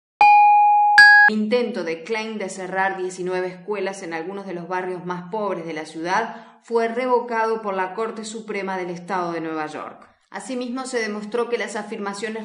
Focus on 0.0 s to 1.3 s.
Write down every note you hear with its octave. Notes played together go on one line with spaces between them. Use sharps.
G#5
G#6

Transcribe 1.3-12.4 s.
intento de Klein de cerrar 19 escuelas en algunos de los barrios más pobres de la ciudad fue revocado por la Corte Suprema del Estado de Nueva York. Asimismo, se demostró que las afirmaciones